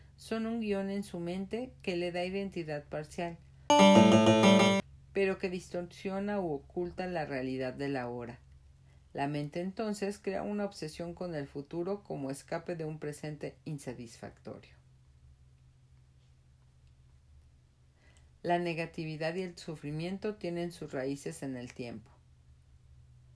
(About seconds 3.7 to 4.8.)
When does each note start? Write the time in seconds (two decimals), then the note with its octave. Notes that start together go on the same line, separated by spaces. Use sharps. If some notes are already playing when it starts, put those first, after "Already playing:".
Already playing: D4
3.79 G3
3.95 A2
4.12 A2
4.27 A2
4.43 G3
4.59 G3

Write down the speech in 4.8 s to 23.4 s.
pero que distorsiona u oculta la realidad de la hora. La mente entonces crea una obsesión con el futuro como escape de un presente insatisfactorio. La negatividad y el sufrimiento tienen sus raíces en el tiempo.